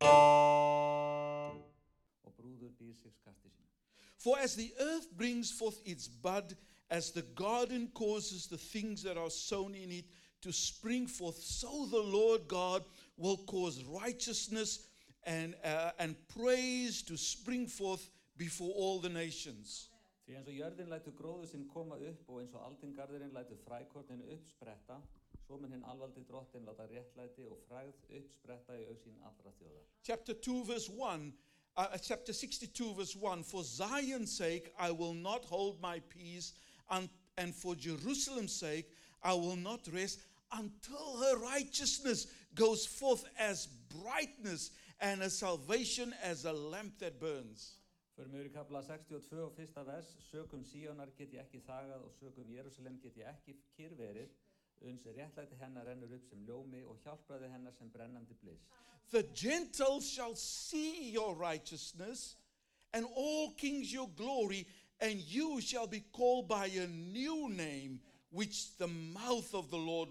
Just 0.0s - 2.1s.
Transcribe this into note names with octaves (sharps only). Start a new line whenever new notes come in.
D3 D4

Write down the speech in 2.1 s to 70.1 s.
og brúður býr sig skasti sínu. For as the earth brings forth its bud, as the garden causes the things that are sown in it to spring forth, so the Lord God will cause righteousness and, uh, and praise to spring forth before all the nations. Því eins og jörðin lætur gróðu sinn koma upp og eins og aldingarðurinn lætur frækornin uppspretta, svo mun hinn alvaldi drottin láta réttlæti og frægð uppspretta í auksín allra þjóðar. Chapter 2, verse 1. Uh, chapter 62, verse 1 For Zion's sake, I will not hold my peace, and, and for Jerusalem's sake, I will not rest until her righteousness goes forth as brightness and her salvation as a lamp that burns. Fyrir mjög í kapla 62 og fyrsta vers, sökum Síonar get ég ekki þagað og sökum Jérúsalem get ég ekki kyrverið, uns réttlæti hennar rennur upp sem ljómi og hjálpraði hennar sem brennandi bliss. The Gentiles shall see your righteousness, and all kings your glory, and you shall be called by a new name, which the mouth of the Lord